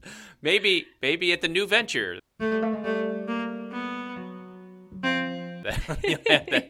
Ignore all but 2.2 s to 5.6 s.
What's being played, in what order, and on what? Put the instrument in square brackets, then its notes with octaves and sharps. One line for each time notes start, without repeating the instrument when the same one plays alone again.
[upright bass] G#3 [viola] A3
[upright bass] G3
A3
G#3
[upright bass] G3 [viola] A3
[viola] A#3
B3
[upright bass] F#3
F#3
[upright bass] F3 [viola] C4